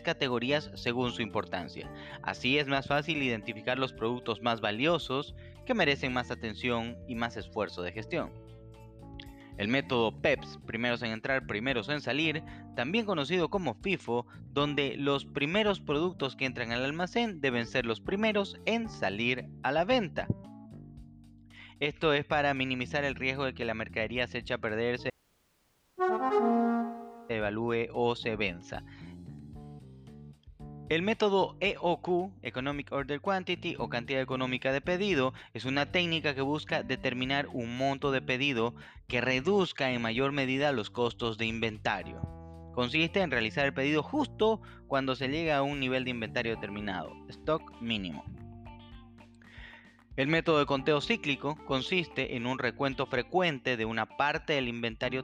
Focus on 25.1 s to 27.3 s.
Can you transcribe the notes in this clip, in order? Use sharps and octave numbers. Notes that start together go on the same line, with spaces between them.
F#4
A3
C4
G#4
A#3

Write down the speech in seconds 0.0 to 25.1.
categorías según su importancia. Así es más fácil identificar los productos más valiosos que merecen más atención y más esfuerzo de gestión. El método PEPS, primeros en entrar, primeros en salir, también conocido como FIFO, donde los primeros productos que entran al almacén deben ser los primeros en salir a la venta. Esto es para minimizar el riesgo de que la mercadería se eche a perder, se